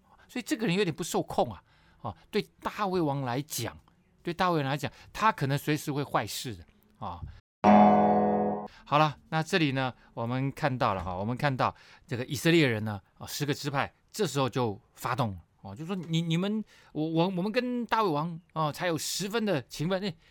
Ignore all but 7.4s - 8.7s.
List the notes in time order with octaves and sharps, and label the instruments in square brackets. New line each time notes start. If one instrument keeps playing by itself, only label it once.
[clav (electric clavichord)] E2 G#2 [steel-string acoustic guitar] G#3 F#4 B4